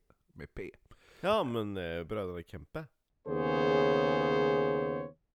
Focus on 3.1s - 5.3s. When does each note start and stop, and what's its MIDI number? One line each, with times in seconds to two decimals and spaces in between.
3.28 5.06 39
3.28 5.06 49
3.28 5.06 59
3.28 5.06 68
3.28 5.06 72
3.28 5.06 73